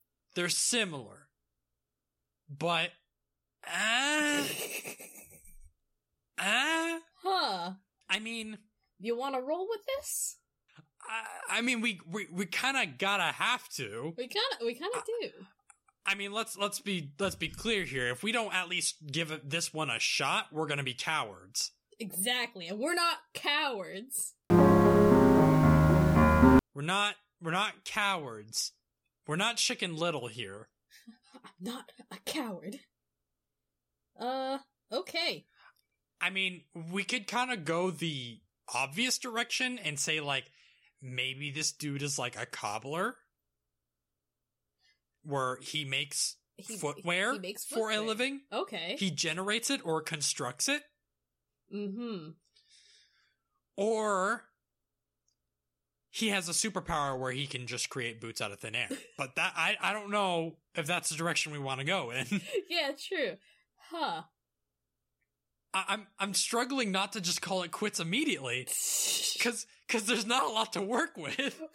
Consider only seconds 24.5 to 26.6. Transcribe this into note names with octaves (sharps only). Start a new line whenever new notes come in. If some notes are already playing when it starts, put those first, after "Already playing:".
Already playing: G#2 F3
C#4
G#3
C3
D#3
D#2
F#3
D#2
C3